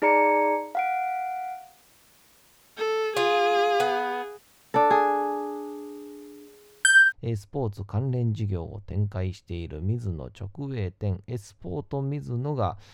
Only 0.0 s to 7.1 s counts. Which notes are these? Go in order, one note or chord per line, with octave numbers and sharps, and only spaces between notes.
D#4 G#4 D5 A#5 C#7
F5 F#5 D7
A4
F4 G#4
B3
D4 A4
G#4
G6